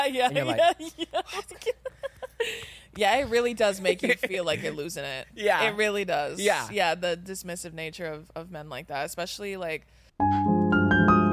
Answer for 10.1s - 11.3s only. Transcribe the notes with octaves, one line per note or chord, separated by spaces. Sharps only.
G2 G#5
F3 G#3
G2 F6
G6
F3 G#3
D#6